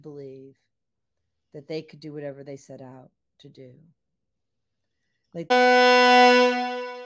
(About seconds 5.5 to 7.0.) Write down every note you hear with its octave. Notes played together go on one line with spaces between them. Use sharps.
B3